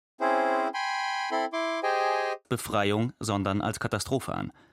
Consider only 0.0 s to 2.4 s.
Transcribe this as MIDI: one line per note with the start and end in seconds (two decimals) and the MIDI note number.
0.20 0.68 60
0.20 0.68 61
0.20 0.68 64
0.20 0.68 68
0.20 0.68 72
0.74 1.30 79
0.74 1.30 80
0.74 1.30 83
0.74 1.30 84
1.31 1.45 60
1.31 1.45 64
1.31 1.45 69
1.31 1.45 83
1.31 1.45 84
1.53 1.80 64
1.53 1.80 84
1.53 1.80 86
1.83 2.33 67
1.83 2.33 68
1.83 2.33 72
1.83 2.33 75
1.83 2.33 79
1.83 2.33 80